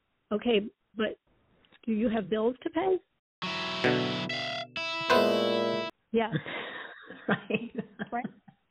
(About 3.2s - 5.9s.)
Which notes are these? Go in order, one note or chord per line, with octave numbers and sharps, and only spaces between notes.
F#3 E4
B2 D3
E5 F5
E4
A#2 G#3 A3 B3 B4 C5